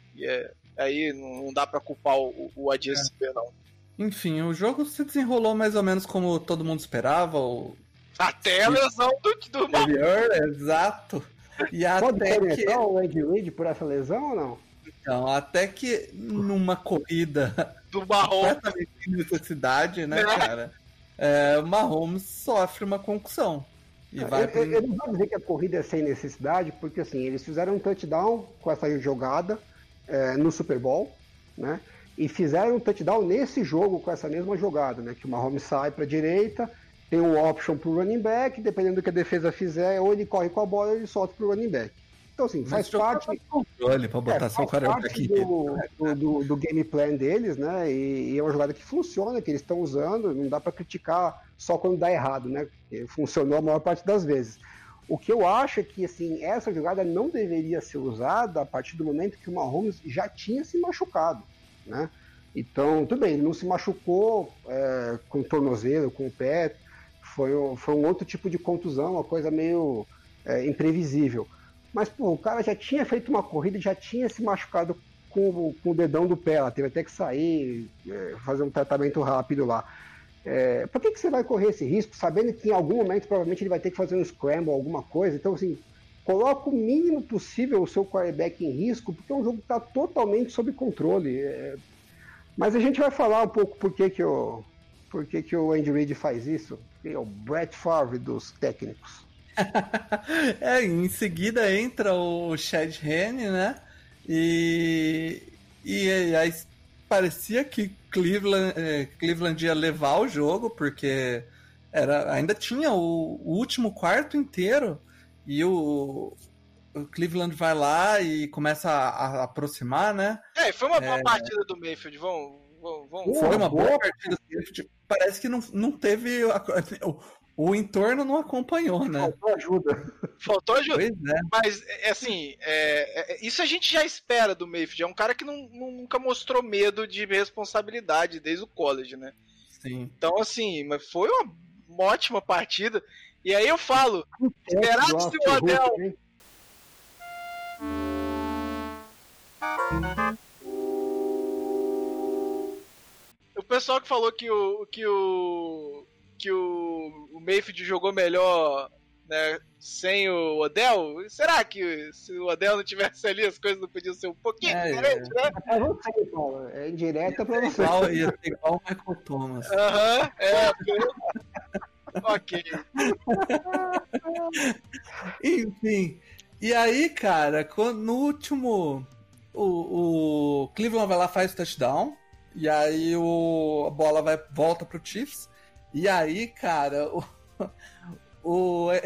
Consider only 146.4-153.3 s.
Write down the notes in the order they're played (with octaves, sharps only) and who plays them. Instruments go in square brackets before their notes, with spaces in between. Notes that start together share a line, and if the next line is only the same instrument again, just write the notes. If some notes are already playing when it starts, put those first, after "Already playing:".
[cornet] F5
[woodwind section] D#2 D4 [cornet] A3
[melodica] D#4 F#5 D6 [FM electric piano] G#5
[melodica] F4 A#4 [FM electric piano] C5 C#5 B5
[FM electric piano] C#2 E3
[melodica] F#3 F#5 [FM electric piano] F#6
[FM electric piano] A3 [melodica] G#4 C5 D5
[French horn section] C4 D#4 F#4 G4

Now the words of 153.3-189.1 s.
O pessoal que falou que o. que o. que o, o Mayfield jogou melhor né, sem o Odell, será que se o Odell não tivesse ali as coisas não podiam ser um pouquinho é, diferentes, é. né? É você, Paulo. É indireta pra você. Igual, ia ser igual o Michael Thomas. Aham, é. ok. Enfim. E aí, cara, no último. O, o Cleveland vai lá faz o touchdown. E aí o, a bola vai, volta pro Chiefs. E aí, cara, o, o,